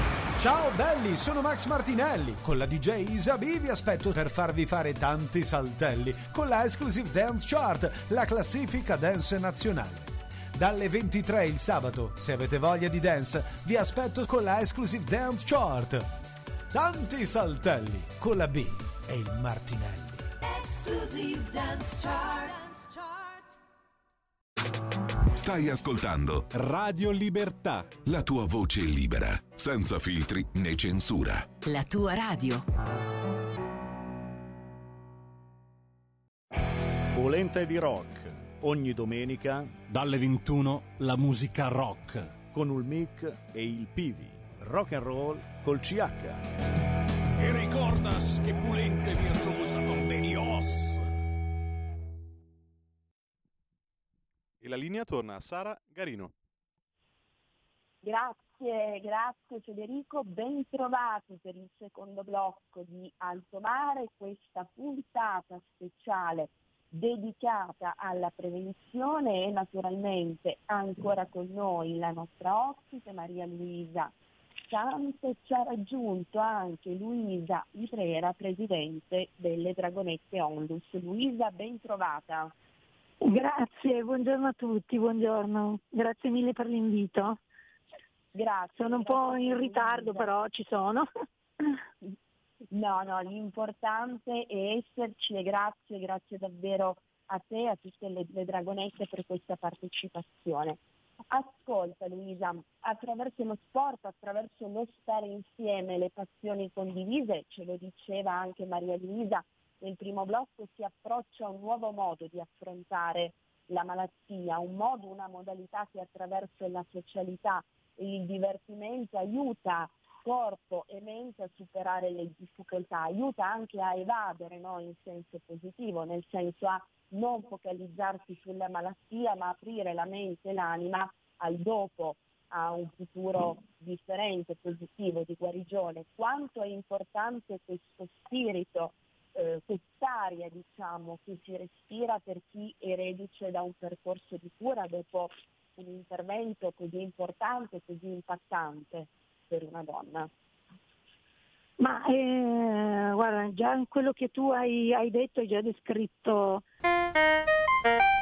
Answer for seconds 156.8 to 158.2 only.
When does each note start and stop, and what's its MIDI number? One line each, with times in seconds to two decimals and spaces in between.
156.84 157.07 65
157.15 157.40 63
157.47 157.65 75
157.68 157.78 84
157.84 157.99 58
158.00 158.19 79